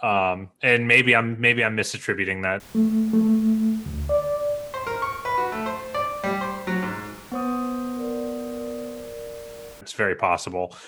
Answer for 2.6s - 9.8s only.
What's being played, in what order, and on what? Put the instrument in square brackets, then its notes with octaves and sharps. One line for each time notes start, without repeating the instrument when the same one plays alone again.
[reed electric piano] A3
A3
D2
D5
[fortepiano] C5
A#4
C#6
B4
F#4
A3
C5
D5
G3
C5
F#3
G#2
[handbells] B3 C5 D#6
[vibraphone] A#4 D5